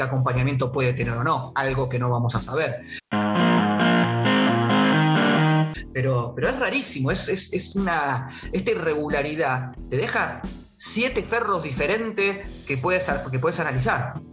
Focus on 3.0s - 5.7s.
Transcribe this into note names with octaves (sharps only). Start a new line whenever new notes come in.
G#2
F3 A#3
G#2
F3 A#3
A#2
G#3 C4
A#2
G#3 C4
D#3
G3 A#3 D4
D#3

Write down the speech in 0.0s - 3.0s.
qué acompañamiento puede tener o no, algo que no vamos a saber.